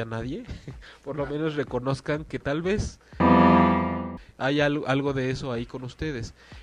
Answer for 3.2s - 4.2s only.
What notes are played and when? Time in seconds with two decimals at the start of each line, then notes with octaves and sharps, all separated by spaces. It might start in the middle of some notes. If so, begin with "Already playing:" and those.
Already playing: F2 E3 G3 B3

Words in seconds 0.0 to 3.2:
a nadie, por lo menos reconozcan que tal vez